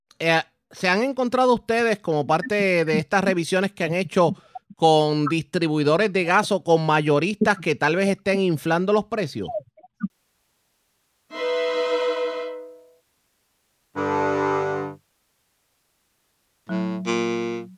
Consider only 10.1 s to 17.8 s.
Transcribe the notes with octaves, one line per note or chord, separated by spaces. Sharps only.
D#4 B4 E5 C6
G2 D3
A2 F#3
A#2